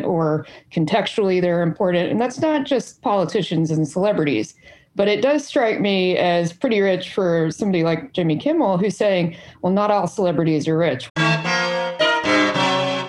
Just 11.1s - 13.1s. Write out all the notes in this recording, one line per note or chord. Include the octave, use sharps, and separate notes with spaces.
D#3 A3
F3 A#3 B3
E4 A#4 D#5
G2 B2
C3 F#3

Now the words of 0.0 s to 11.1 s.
or contextually they're important. And that's not just politicians and celebrities. But it does strike me as pretty rich for somebody like Jimmy Kimmel who's saying, well, not all celebrities are rich.